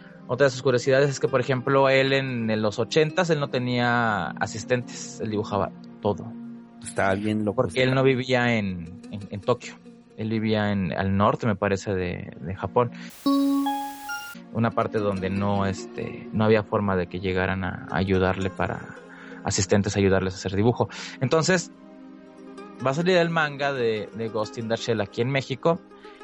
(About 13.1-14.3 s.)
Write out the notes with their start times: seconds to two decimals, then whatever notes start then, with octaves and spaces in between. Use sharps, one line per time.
13.26 C#4
13.66 G#5
14.09 F6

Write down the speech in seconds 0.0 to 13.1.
Otra de sus curiosidades es que, por ejemplo, él en, en los ochentas, él no tenía asistentes, él dibujaba todo Está bien loco. porque él no vivía en, en, en Tokio. Él vivía en al norte, me parece, de, de Japón,